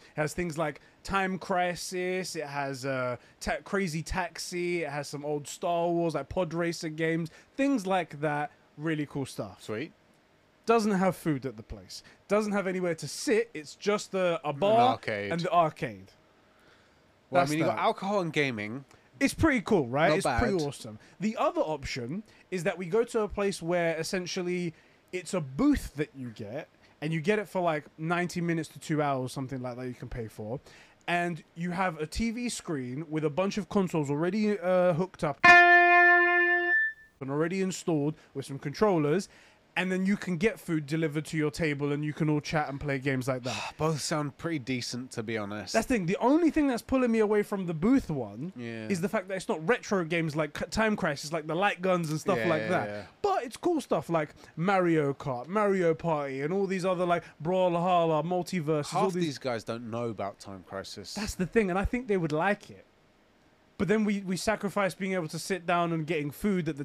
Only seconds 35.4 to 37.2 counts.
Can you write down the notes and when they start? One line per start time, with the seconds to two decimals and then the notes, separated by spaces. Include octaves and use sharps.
35.44 F4 A6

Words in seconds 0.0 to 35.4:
It has things like Time Crisis. It has uh, ta- Crazy Taxi. It has some old Star Wars like Pod Racer games. Things like that. Really cool stuff. sweet. Doesn't have food at the place. Doesn't have anywhere to sit. It's just the a bar arcade. and the arcade. Well, I mean, you got alcohol and gaming. It's pretty cool, right? Not it's pretty awesome. The other option is that we go to a place where essentially it's a booth that you get, and you get it for like 90 minutes to two hours, something like that, you can pay for. And you have a TV screen with a bunch of consoles already uh, hooked up